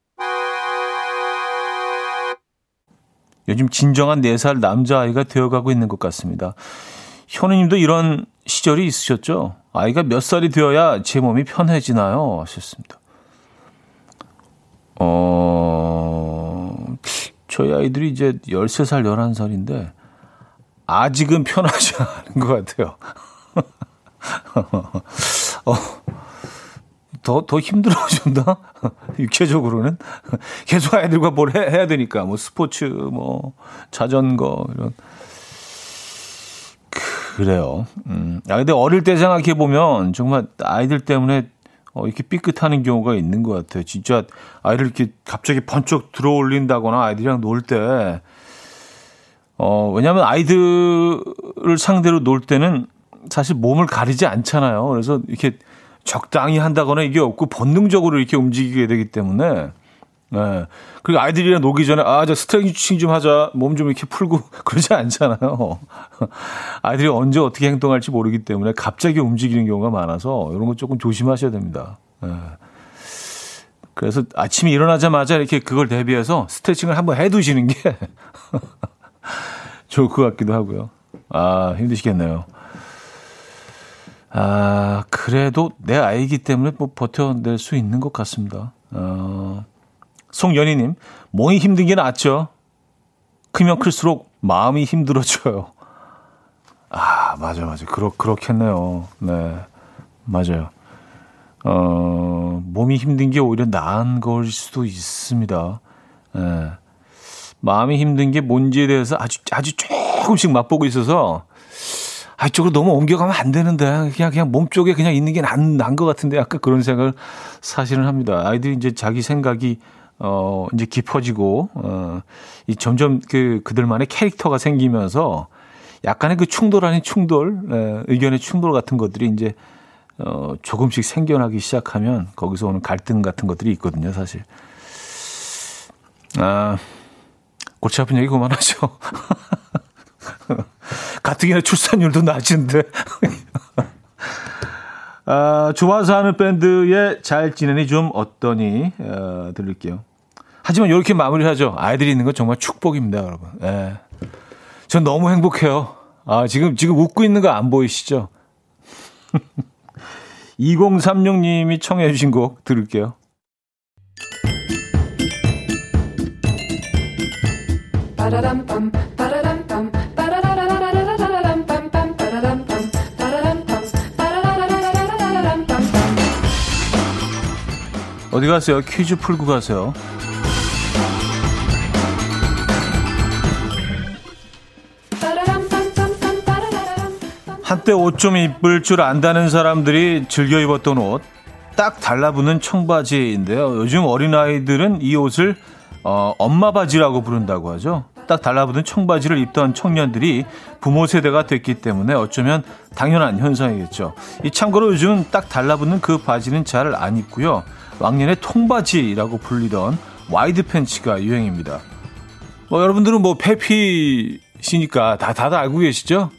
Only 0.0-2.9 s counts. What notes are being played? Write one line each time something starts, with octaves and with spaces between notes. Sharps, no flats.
F#4 B4 G5 G#5 C6 D#6